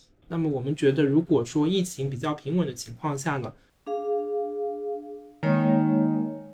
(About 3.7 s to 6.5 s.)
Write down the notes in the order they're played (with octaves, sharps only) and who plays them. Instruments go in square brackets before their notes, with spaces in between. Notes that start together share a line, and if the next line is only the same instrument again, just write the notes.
[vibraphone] D4 G#4 F5
[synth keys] D#3 [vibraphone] G#3 A#3 C#5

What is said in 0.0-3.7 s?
那么我们觉得，如果说疫情比较平稳的情况下呢，